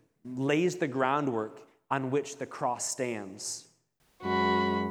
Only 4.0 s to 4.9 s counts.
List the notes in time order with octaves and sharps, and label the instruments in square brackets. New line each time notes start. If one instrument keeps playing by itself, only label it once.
[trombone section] F#2 G#3 [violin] F#4 B5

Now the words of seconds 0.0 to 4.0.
lays the groundwork on which the cross stands